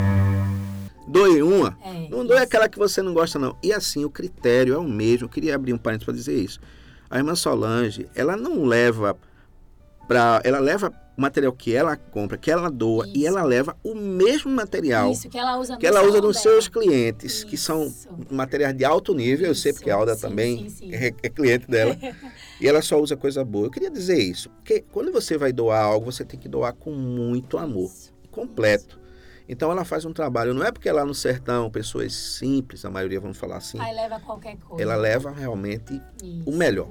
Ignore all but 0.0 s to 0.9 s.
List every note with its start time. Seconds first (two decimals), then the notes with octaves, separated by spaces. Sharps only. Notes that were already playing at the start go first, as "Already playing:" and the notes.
Already playing: G2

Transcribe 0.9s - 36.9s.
doe uma. É, não doe isso. aquela que você não gosta, não. E assim, o critério é o mesmo. Eu queria abrir um parênteses para dizer isso. A irmã Solange, ela não leva para, ela leva o material que ela compra, que ela doa Isso. e ela leva o mesmo material Isso, que ela usa, que ela usa nos seus clientes, Isso. que são materiais de alto nível. eu sei porque a Alda sim, também sim, sim. É, é, cliente dela. e ela só usa coisa boa. Eu queria dizer isso, porque quando você vai doar algo, você tem que doar com muito amor, completo. Então ela faz um trabalho, não é porque lá no sertão, pessoas simples, a maioria vamos falar assim. Aí leva qualquer coisa. Ela leva realmente Isso, o melhor.